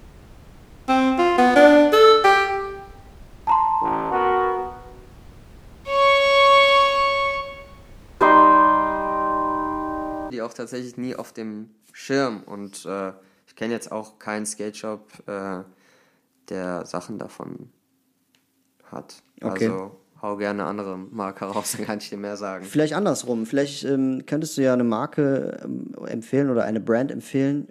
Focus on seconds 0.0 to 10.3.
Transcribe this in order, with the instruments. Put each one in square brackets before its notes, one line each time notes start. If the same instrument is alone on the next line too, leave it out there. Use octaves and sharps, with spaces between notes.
[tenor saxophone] C4
F4
B3
D4
A4
G4
[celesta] A5 A#5 C6
[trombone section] A1
B3 F#4 A#4
[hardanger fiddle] C#5 C#6
[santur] G3 D#4 C6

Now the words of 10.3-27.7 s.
die auch tatsächlich nie auf dem Schirm. Und äh, ich kenne jetzt auch keinen Skate-Shop, äh, der Sachen davon hat. Okay. Also, hau gerne andere Marke raus, dann kann ich dir mehr sagen. Vielleicht andersrum, vielleicht ähm, könntest du ja eine Marke ähm, empfehlen oder eine Brand empfehlen,